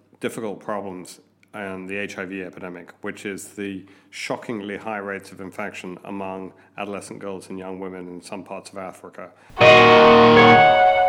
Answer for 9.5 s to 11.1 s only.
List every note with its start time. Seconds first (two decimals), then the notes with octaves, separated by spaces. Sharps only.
9.61 A#2 D#3 F#4 D#5
10.37 C#5 F#5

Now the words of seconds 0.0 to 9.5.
difficult problems and the HIV epidemic, which is the shockingly high rates of infection among adolescent girls and young women in some parts of Africa,